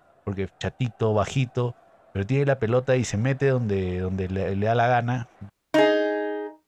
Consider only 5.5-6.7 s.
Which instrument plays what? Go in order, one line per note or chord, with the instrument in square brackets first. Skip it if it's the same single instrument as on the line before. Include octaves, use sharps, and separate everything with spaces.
[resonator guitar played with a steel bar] D#4 G#4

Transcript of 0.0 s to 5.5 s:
porque chatito, bajito, pero tiene la pelota y se mete donde, donde le, da la gana,